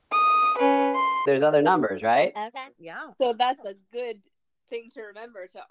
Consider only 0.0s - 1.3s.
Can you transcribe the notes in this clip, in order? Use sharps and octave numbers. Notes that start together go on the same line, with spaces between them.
D#6
C#4 B4
C6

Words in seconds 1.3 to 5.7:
there's other numbers, right? Okay. Yeah. So that's a good thing to remember to